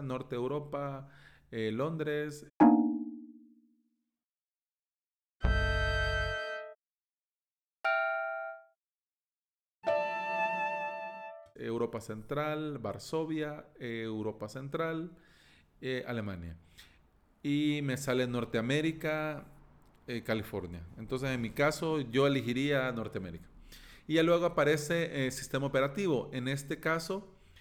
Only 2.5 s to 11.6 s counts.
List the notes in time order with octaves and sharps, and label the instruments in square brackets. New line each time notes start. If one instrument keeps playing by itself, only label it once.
[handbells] A#3 B3 D4 D#4 G#5
[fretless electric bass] F#1 [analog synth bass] B1 [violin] A4 G6 [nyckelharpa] D#5 E5
[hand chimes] E5 G5 F6 D7
[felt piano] D5 E5 [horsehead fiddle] A5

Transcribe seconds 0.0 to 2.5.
Norte Europa, Londres,